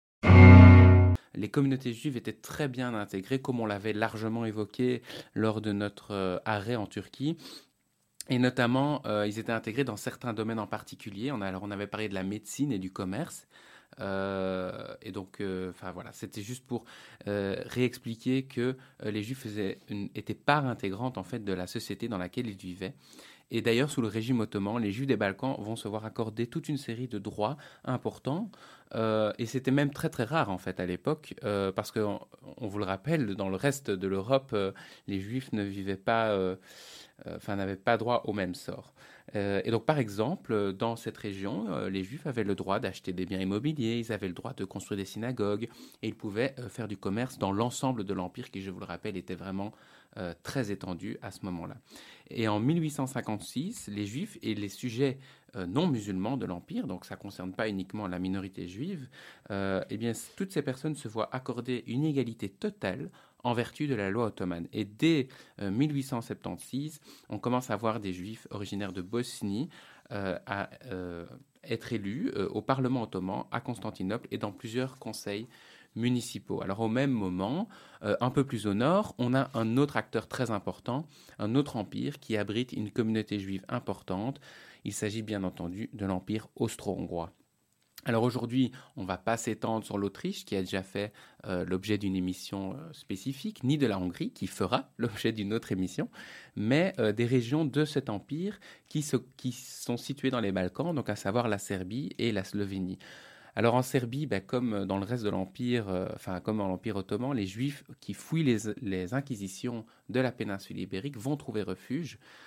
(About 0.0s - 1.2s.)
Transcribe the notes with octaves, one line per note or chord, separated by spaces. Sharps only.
F#2 B2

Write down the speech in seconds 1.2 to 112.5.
les communautés juives étaient très bien intégrées, comme on l'avait largement évoqué lors de notre arrêt en Turquie. Et notamment, euh, ils étaient intégrés dans certains domaines en particulier. On, alors, on avait parlé de la médecine et du commerce. Euh, et donc, euh, enfin voilà, c'était juste pour réexpliquer que les Juifs faisaient une, étaient part intégrante en fait de la société dans laquelle ils vivaient. Et d'ailleurs, sous le régime ottoman, les Juifs des Balkans vont se voir accorder toute une série de droits importants. Euh, et c'était même très très rare en fait à l'époque, euh, parce qu'on on vous le rappelle, dans le reste de l'Europe, euh, les Juifs ne vivaient pas, enfin n'avaient pas droit au même sort. et donc par exemple, dans cette région, les Juifs avaient le droit d'acheter des biens immobiliers, ils avaient le droit de construire des synagogues, et ils pouvaient faire du commerce dans l'ensemble de l'empire, qui je vous le rappelle était vraiment euh, très étendue à ce moment-là. Et en 1856, les Juifs et les sujets euh, non musulmans de l'Empire, donc ça ne concerne pas uniquement la minorité juive, euh, eh bien, toutes ces personnes se voient accorder une égalité totale en vertu de la loi ottomane. Et dès 1876, on commence à voir des Juifs originaires de Bosnie à être élus au Parlement ottoman à Constantinople et dans plusieurs conseils municipaux. Alors au même moment, euh, un peu plus au nord, on a un autre acteur très important, un autre empire qui abrite une communauté juive importante. Il s'agit bien entendu de l'empire austro-hongrois. Alors aujourd'hui, on ne va pas s'étendre sur l'Autriche qui a déjà fait euh, l'objet d'une émission euh, spécifique, ni de la Hongrie qui fera l'objet d'une autre émission, mais des régions de cet empire qui, sont situées dans les Balkans, donc à savoir la Serbie et la Slovénie. Alors en Serbie, ben, comme dans le reste de l'Empire, euh, enfin comme dans l'Empire ottoman, les Juifs qui fouillent les, inquisitions de la péninsule ibérique vont trouver refuge.